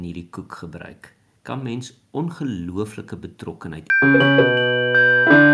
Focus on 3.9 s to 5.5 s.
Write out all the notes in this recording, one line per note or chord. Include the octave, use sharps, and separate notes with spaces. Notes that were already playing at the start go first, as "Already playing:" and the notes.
Already playing: G6 D7
C#3 C#4
B3
C#3 C#4 F#7
B2 B3
F#7
G6
E4
D3 D4 G6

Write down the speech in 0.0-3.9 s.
hierdie koek gebruik, kan mens ongelooflike betrokkenheid